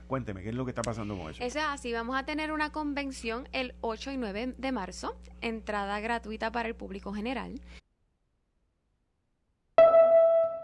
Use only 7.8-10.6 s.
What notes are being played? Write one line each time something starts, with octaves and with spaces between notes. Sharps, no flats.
E5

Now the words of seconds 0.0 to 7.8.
Cuénteme, ¿qué es lo que está pasando con eso? Eso es así, vamos a tener una convención el 8 y 9 de marzo, entrada gratuita para el público general